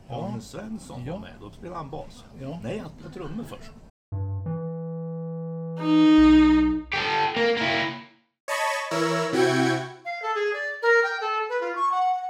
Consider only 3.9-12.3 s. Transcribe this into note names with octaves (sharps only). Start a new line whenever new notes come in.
G2
E3
D#4
B1
G4 A4
A#3
A#3 E4
C#5 D#5 A5 B5 C#6
E3 E4 A#4 C#5 E6
C3 E4 F#4 G5 G#6 C#7
F5
A4
G#4
D5
A#4
G5
A4
B4
F4
C#6
F#5
F#5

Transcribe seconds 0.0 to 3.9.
Arne Ja. Svensson Ja. var med. Då spelade han bas. Ja. Nej, han spelade trummor först.